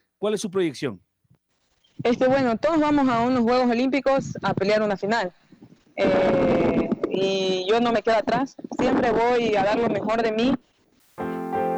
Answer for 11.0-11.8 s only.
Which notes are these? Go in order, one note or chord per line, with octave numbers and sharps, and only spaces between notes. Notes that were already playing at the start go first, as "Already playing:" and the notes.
F3 A3 C4 G4
F3 A3 C4 G4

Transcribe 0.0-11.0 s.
¿Cuál es su proyección? Este, bueno, todos vamos a unos Juegos Olímpicos a pelear una final. Eh, y yo no me quedo atrás, siempre voy a dar lo mejor de mí